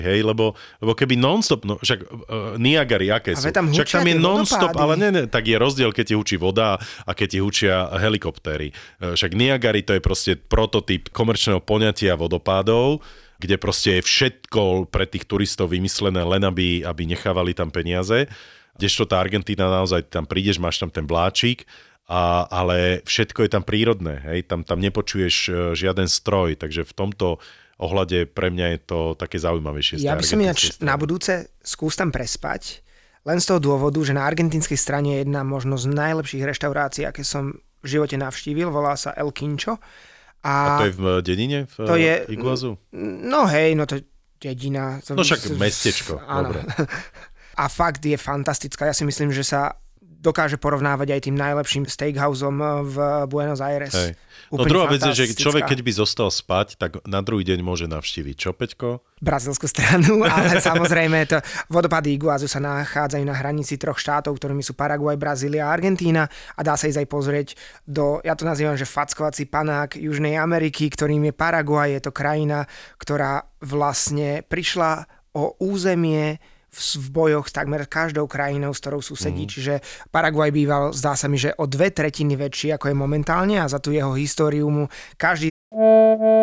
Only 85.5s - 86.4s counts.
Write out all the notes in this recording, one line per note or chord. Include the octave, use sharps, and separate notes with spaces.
A3
A3